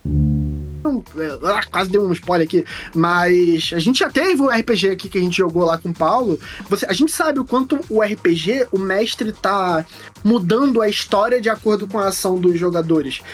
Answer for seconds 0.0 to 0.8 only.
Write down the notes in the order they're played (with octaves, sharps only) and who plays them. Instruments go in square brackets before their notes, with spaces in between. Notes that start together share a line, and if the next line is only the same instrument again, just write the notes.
[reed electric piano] D2